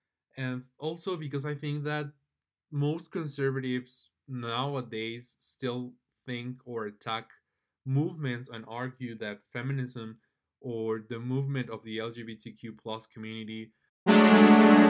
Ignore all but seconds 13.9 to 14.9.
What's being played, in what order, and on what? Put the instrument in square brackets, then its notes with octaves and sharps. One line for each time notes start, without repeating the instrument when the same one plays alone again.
[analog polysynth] F#3 G#3 A3 D4